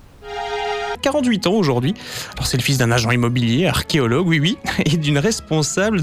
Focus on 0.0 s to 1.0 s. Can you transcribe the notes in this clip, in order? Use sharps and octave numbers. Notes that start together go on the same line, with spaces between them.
G#4 F5 G5 G#5 A#5